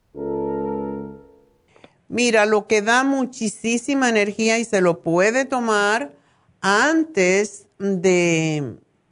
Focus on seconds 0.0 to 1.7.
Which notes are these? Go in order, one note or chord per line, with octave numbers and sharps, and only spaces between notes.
C#2 A4 A#4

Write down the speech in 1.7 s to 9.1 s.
Mira, lo que da muchísima energía y se lo puede tomar antes de,